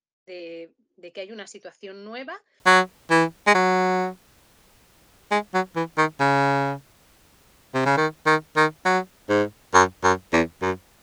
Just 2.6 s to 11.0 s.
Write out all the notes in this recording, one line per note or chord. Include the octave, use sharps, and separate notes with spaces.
F#3
E3
G#3
F#3
G#3
F#3
E3
D#3
C#3
C3
C#3
D#3
D#3
D#3
F#3
G#2
F#2
F#2
E2
F#2